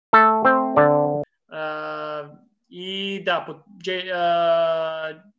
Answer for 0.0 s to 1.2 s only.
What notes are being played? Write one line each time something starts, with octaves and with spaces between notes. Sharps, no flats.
A3 A4
C4 C5
D3 D5